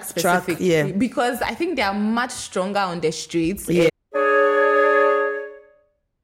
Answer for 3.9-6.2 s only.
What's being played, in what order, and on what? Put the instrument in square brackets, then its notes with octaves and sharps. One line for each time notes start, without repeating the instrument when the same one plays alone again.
[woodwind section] D4 G#4 C#5